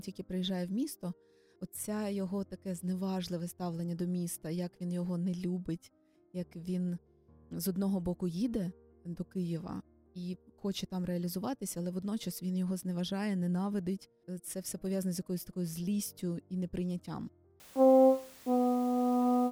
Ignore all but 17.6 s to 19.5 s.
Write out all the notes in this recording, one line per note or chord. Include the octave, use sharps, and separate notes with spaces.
C4
B3